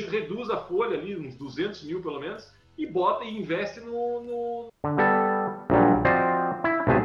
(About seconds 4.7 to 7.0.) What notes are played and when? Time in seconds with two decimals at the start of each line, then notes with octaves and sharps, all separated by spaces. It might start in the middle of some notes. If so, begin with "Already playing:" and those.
4.84 D3
4.98 G3 B3 A4
5.70 A#1 A#2 F#3 G3
6.05 F3 C4 F#4 C5 D5 D#5
6.64 E4
6.87 B1 C3 A3 G#4 E5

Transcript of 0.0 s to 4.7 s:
reduz a folha ali, uns 200 mil pelo menos, e bota e investe no, no,